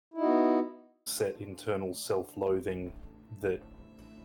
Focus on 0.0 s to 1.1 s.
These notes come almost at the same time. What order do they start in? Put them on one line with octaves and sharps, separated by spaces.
E4 D#4 F#4 B3